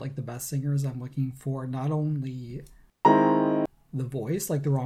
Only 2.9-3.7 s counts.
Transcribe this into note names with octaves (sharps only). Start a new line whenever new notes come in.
D#3 G#3 C4 E4 A#5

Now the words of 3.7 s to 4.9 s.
the voice, like the raw